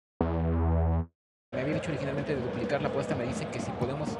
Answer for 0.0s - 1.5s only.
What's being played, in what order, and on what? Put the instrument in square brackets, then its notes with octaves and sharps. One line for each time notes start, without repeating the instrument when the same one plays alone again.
[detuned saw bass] E2